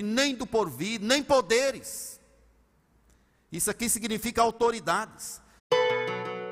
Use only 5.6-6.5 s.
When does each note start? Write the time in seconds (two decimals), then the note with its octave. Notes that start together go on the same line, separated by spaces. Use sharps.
5.71 B2 A4 B4
5.90 B2
6.07 F#3
6.25 F#3